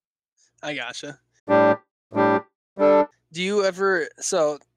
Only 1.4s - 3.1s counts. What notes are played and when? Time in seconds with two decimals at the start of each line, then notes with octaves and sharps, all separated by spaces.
1.49 A2 G3 D4 G4
2.13 A2 G3 D4 G4
2.78 G3 D4 A4